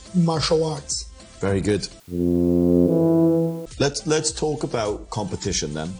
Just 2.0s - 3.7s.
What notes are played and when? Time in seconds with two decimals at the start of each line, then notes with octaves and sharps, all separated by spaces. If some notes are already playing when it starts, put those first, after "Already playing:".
2.09 F2
2.87 E3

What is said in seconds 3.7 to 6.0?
Let's let's talk about competition then.